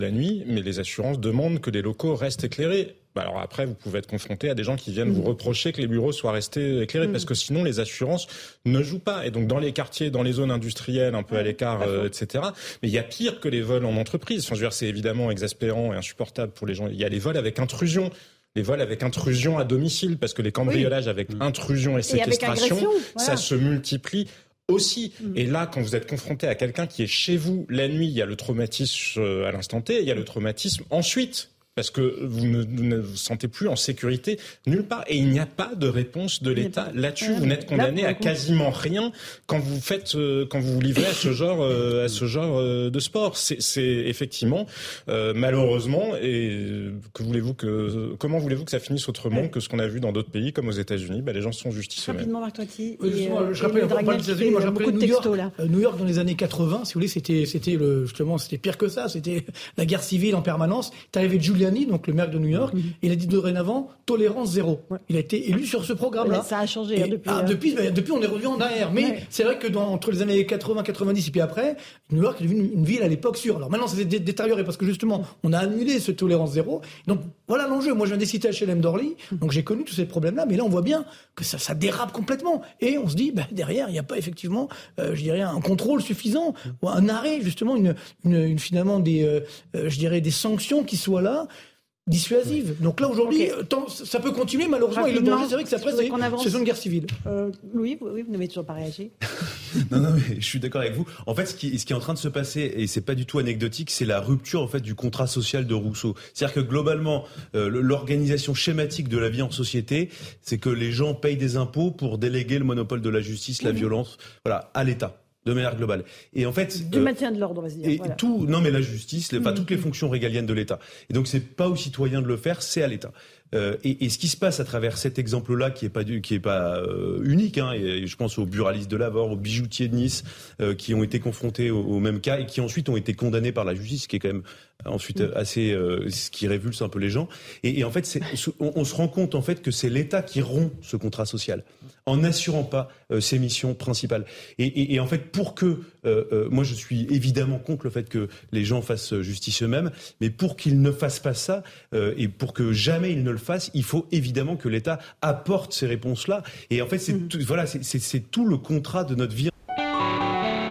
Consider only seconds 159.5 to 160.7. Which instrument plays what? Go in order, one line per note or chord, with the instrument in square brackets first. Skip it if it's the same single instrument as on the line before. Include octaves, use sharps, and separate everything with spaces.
[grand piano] F#5
[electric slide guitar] D4 [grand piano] G5
[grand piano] C#6
[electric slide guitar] F#3 [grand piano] B5
[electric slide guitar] F#3 [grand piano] G5
[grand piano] F#5
[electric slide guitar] A3 [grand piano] E5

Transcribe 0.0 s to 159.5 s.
la nuit, mais les assurances demandent que les locaux restent éclairés. Bah alors après, vous pouvez être confronté à des gens qui viennent vous reprocher que les bureaux soient restés éclairés, parce que sinon, les assurances ne jouent pas. Et donc, dans les quartiers, dans les zones industrielles, un peu à l'écart, euh, etc. Mais il y a pire que les vols en entreprise. Enfin, je veux dire, c'est évidemment exaspérant et insupportable pour les gens. Il y a les vols avec intrusion. Les vols avec intrusion à domicile, parce que les cambriolages avec intrusion et séquestration, voilà. ça se multiplie aussi. Et là, quand vous êtes confronté à quelqu'un qui est chez vous la nuit, il y a le traumatisme euh, à l'instant T, il y a le traumatisme ensuite. Parce que vous ne, vous ne vous sentez plus en sécurité nulle part. Et il n'y a pas de réponse de l'État là-dessus. Ouais. Vous n'êtes Là, condamné pour à quasiment rien quand vous faites, euh, quand vous vous livrez à ce genre, euh, à ce genre euh, de sport. C'est c'est effectivement, euh, malheureusement, et euh, que voulez-vous que, comment voulez-vous que ça finisse autrement Ouais. que ce qu'on a vu dans d'autres pays comme aux États-unis? Ben les gens sont justice eux-mêmes. Rapidement, Marc Toiti. Oui, euh, je rappelle, le on parle Dragnel des qui États-Unis, fait moi je rappelle New York. textos, là. Euh, New York dans les années 80, si vous voulez, c'était c'était le justement c'était pire que ça, c'était la guerre civile en permanence. Est arrivé Giuliani, donc le maire de New York, Mhm. il a dit dorénavant tolérance zéro. Il a été élu sur ce programme-là. Ça a changé hein, depuis. ah, euh, depuis, ben, depuis, on est revenu en arrière. Mais Ouais. c'est vrai que dans, entre les années 80, 90 et puis après, New York est devenu une, ville à l'époque sûre. Alors maintenant, ça s'est dé- détérioré parce que justement, on a annulé ce tolérance zéro. Donc voilà l'enjeu. Moi, je viens des cités HLM d'Orly, donc j'ai connu tous ces problèmes-là. Mais là, on voit bien que ça, ça dérape complètement. Et on se dit, ben, derrière, il n'y a pas effectivement, euh, je dirais, un contrôle suffisant ou un arrêt, justement, une, une, une- finalement des, euh, euh, je dirais, des sanctions qui soient là dissuasives. Donc là aujourd'hui, euh, tant- ça peut continuer malheureusement et le danger c'est vrai que ça voudrais c'est qu'on avance. c'est zone guerre civile. euh, Louis, vous- oui, vous n'avez toujours pas réagi. Non, non, mais je suis d'accord avec vous. En fait, ce qui, ce qui est en train de se passer, et c'est pas du tout anecdotique, c'est la rupture en fait du contrat social de Rousseau. C'est-à-dire que globalement, euh, l'organisation schématique de la vie en société, c'est que les gens payent des impôts pour déléguer le monopole de la justice, la violence, voilà, à l'État de manière globale. Et en fait, Du euh, maintien de l'ordre, on va se dire. et voilà. tout, non mais la justice, les- enfin Mhm. toutes les fonctions régaliennes de l'État. Et donc c'est pas aux citoyens de le faire, c'est à l'État. Euh, et, et ce qui se passe à travers cet exemple-là, qui est pas du, qui est pas euh, unique, hein, et je pense aux buralistes de Lavore, aux bijoutiers de Nice, euh, qui ont été confrontés au, au même cas et qui ensuite ont été condamnés par la justice, ce qui est quand même ensuite Mhm. assez, ce qui révulse un peu les gens. Et, et en fait, on, on se rend compte en fait que c'est l'État qui rompt ce contrat social en n'assurant pas ses missions principales. Et en fait, pour que, euh, euh, moi, je suis évidemment contre le fait que les gens fassent justice eux-mêmes, mais pour qu'ils ne fassent pas ça euh, et pour que jamais ils ne le fassent, il faut évidemment que l'État apporte ces réponses-là. Et en fait, c'est tout, voilà, c'est- c'est c'est tout le contrat de notre vie